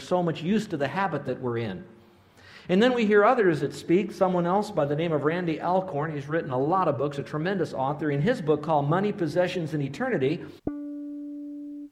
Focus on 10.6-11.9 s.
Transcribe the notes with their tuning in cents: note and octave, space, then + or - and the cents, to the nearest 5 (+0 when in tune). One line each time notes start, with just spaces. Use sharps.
D4 -20